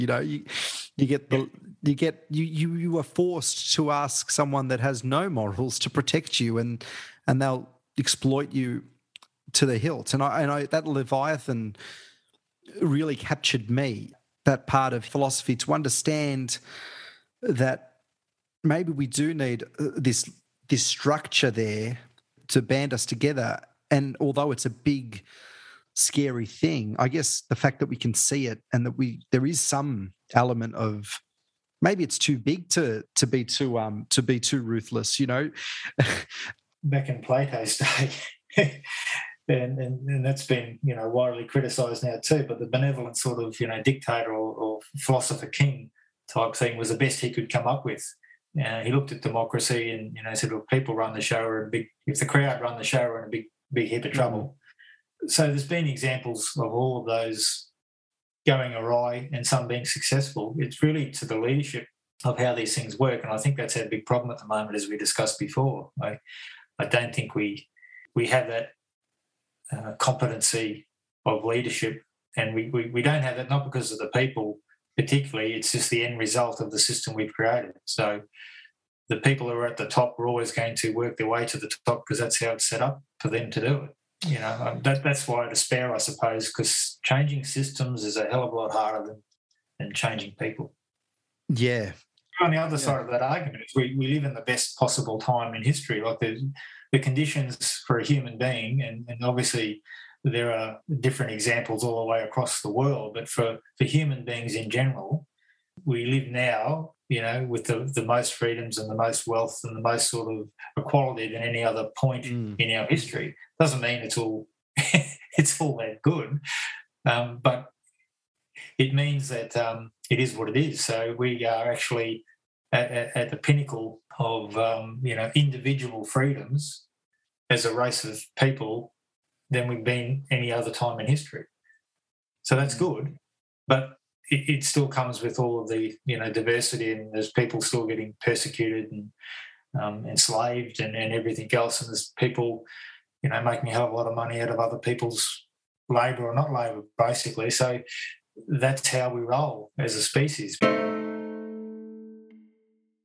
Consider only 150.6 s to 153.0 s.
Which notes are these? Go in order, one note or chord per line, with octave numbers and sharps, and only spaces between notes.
A3 D#4 C5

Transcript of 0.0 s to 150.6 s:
You know, you you get the you get you you you are forced to ask someone that has no morals to protect you, and and they'll exploit you to the hilt. And I and I that Leviathan really captured me, that part of philosophy, to understand that maybe we do need uh, this this structure there to band us together. And although it's a big, scary thing, I guess the fact that we can see it and that we there is some element of maybe it's too big to to be too um to be too ruthless, you know. Back in Plato's day, and, and, and that's been you know widely criticised now too. But the benevolent sort of you know dictator or, or philosopher king type thing was the best he could come up with. Uh, he looked at democracy and you know said, "Well, people run the show, and big if the crowd run the show, we're in a big big heap of trouble. So there's been examples of all of those going awry and some being successful. It's really to the leadership of how these things work, and I think that's a big problem at the moment, as we discussed before. I, I don't think we we have that uh, competency of leadership, and we, we we don't have that not because of the people particularly. It's just the end result of the system we've created. So the people who are at the top are always going to work their way to the top because that's how it's set up for them to do it. You know, um, that, that's why I despair, I suppose, because changing systems is a hell of a lot harder than, than changing people. Yeah. On the other yeah. side of that argument is we, we live in the best possible time in history. Like the, the conditions for a human being, and, and obviously there are different examples all the way across the world, but for, for human beings in general, we live now you know, with the, the most freedoms and the most wealth and the most sort of equality than any other point mm. in our history. Doesn't mean it's all it's all that good, um, but it means that um, it is what it is. So we are actually at, at, at the pinnacle of um, you know individual freedoms as a race of people than we've been any other time in history. So that's mm. good, but it, it, still comes with all of the you know diversity and there's people still getting persecuted and um, enslaved and, and everything else. And there's people you know making a hell of a lot of money out of other people's labour or not labour basically. So that's how we roll as a species.